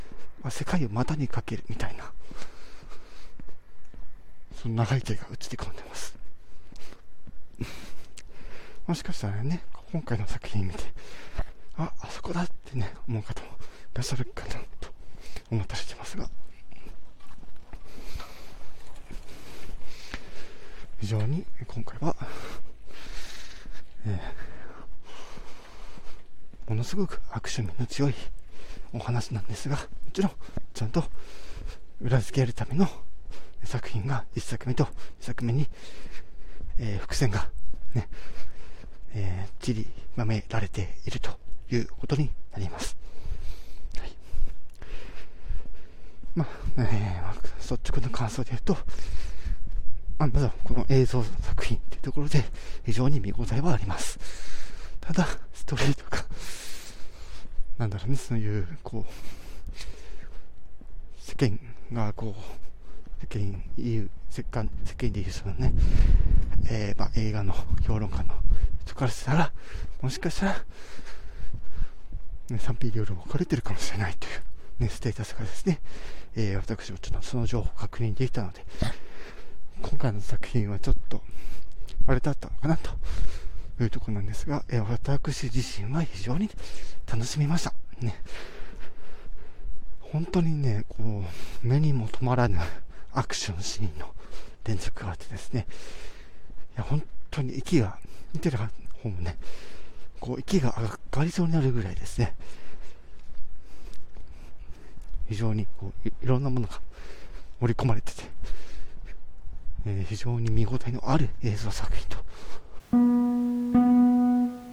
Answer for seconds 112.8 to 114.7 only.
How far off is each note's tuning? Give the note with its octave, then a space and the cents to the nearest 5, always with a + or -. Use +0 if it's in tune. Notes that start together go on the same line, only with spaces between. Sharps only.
B3 -30
B3 -10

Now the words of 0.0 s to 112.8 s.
まあ、世界を股にかけるみたいな、その長い手が映り込んでます。もしかしたらね、今回の作品見て、あ、あそこだってね、思う方もいらっしゃるかなと思ったりしてますが、非常に今回は、えー、ものすごくアクションの強いお話なんですが、もちろん、ちゃんと裏付けるための 作品が1作目と2 作目に、えー、伏線がね、えー、散りまめられているということになります。はい、まあ、えー、率直な感想で言うと、まあ、まずはこの映像作品ところで非常に見応えはあります。ただ、ストーリーとか、なんだろうね、そういう、こう、世間がこう、世間言う、世間世間で言うそのね、えー、まあ、映画の評論家の人からしたら、もしかしたら、ね、賛否両論分かれてるかもしれないという、ね、ステータスがですね、えー、私もちょっとその情報を確認できたので、今回の作品はちょっと、あれだったのかなというところなんですが、えー、私自身は非常に楽しみました。ね。本当にね、こう、目にも止まらぬアクションシーンの連続があってですね、いや、本当に息が、見てる方もね、こう、息が上がりそうになるぐらいですね、非常にこういろんなものが盛り込まれてて、えー、非常に見応えのある映像作品と